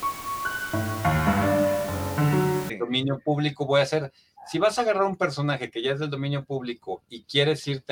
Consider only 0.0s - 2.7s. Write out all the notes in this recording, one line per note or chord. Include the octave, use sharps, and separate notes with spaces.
C#6
F#6
A2
D#2
G2
D4
F#1
D3
F#3